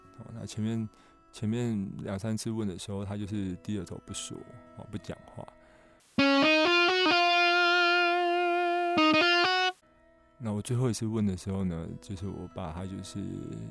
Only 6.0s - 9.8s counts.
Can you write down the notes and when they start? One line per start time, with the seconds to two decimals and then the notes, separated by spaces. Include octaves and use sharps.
6.19 C#4
6.42 D#4
6.65 F4
6.88 F#4
7.06 D#4
7.11 F4
8.98 D#4
9.14 D#4
9.21 F4
9.44 F#4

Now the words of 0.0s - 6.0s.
哦，那前面前面两三次问的时候，他就是低着头不说，哦，不讲话。